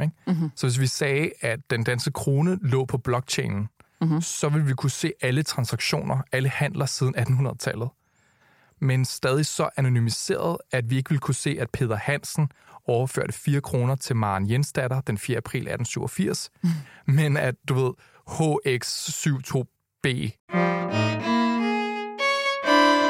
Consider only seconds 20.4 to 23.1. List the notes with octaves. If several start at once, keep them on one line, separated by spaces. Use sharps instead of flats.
F3 G3
A2 D#4
A#3 E4
G#4
C#5 C#6
D4 E4 C5 D5 B5